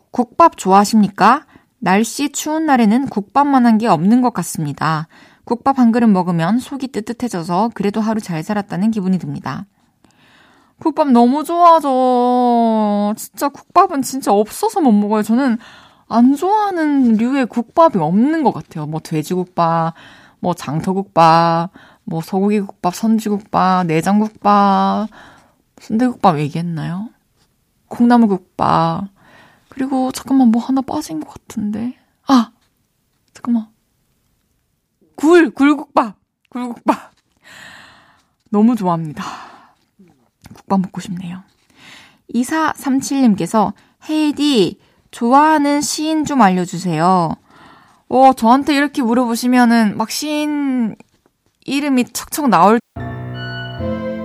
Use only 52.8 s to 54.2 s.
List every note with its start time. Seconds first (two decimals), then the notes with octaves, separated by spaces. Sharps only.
52.96 B1 B2 A6
53.36 F#6
53.78 F2 A3 E4 C5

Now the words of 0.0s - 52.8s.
국밥 좋아하십니까? 날씨 추운 날에는 국밥만한 게 없는 것 같습니다. 국밥 한 그릇 먹으면 속이 뜨뜻해져서 그래도 하루 잘 살았다는 기분이 듭니다. 국밥 너무 좋아하죠. 진짜 국밥은 진짜 없어서 못 먹어요. 저는 안 좋아하는 류의 국밥이 없는 것 같아요. 뭐 돼지국밥, 뭐 장터국밥, 뭐 소고기국밥, 선지국밥, 내장국밥, 순대국밥 얘기했나요? 콩나물국밥. 그리고 잠깐만 뭐 하나 빠진 것 같은데. 아! 잠깐만. 굴! 굴국밥! 굴국밥. 너무 좋아합니다. 국밥 먹고 싶네요. 2437님께서 헤이디 좋아하는 시인 좀 알려주세요. 어, 저한테 이렇게 물어보시면은 막 시인 이름이 척척 나올